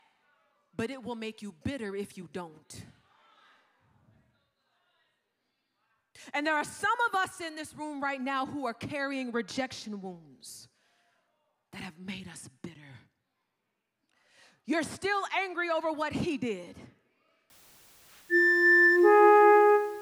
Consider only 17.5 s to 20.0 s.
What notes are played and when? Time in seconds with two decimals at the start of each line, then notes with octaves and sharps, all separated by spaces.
18.31 F4 A6
19.03 G#4